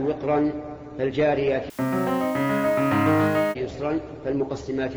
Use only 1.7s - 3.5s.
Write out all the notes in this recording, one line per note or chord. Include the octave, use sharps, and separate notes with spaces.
C3
F#3
C4
D#4
C#3
G#3
D#4
C#3
G#2
D#3
G#3
D#4